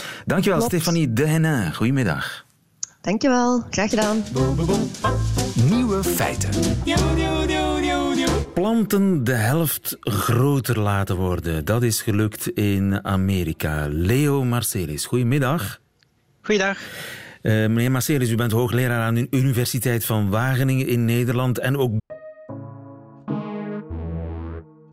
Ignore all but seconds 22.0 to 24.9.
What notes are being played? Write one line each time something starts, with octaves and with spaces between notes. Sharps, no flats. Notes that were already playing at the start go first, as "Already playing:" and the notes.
D#5
A2 C#3
D#3 G#3 A3
E2